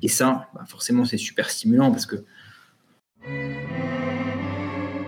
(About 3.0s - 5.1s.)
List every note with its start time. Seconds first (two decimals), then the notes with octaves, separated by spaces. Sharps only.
3.22 D2 C#3 B4
3.66 G#2 E3 B3 C4
4.40 G2 C#3 F#3 D4 C5 C#5